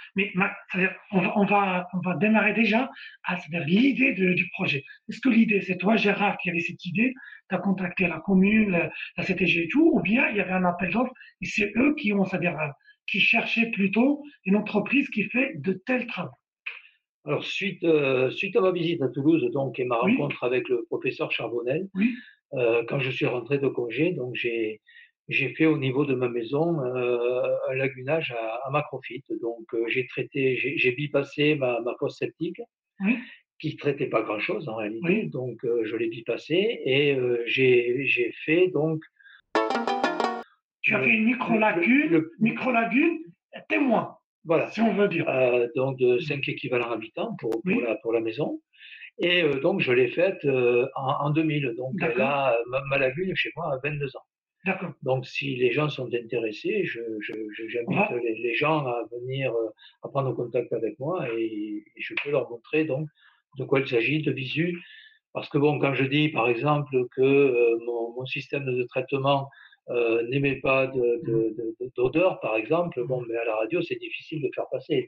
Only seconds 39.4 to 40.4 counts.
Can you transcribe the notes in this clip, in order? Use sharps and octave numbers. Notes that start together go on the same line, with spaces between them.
E4 A4 C#5
A#3 C4
B3 G4
F3 D#4 F4
A#3 F#4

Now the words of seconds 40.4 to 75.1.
Tu as fait une micro-lagune, micro-lagune témoin. Voilà. Si on veut dire. Euh, donc de 5 équivalents habitants pour, pour, la, pour la maison. Et euh, donc je l'ai faite euh, en, en, 2000. Donc là, ma, ma lagune chez moi a 22 ans. D'accord. Donc si les gens sont intéressés, je, je, j'invite les, les, gens à venir euh, à prendre contact avec moi et, et, je peux leur montrer donc de quoi il s'agit de visu. Parce que bon, quand je dis par exemple que euh, mon, mon système de traitement euh, n'aimait pas d'odeur, de, de, par exemple, bon, mais à la radio, c'est difficile de faire passer.